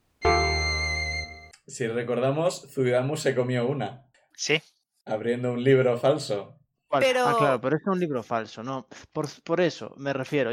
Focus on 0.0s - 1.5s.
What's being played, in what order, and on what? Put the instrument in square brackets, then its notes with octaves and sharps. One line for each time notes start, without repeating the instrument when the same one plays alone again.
[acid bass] D#2 [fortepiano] F4 G4 A4 [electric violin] C7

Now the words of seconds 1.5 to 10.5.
si recordamos, Zuidamu se comió una, Sí, abriendo un libro falso. Pero- Ah, claro, pero es un libro falso, ¿no? Por, por eso me refiero.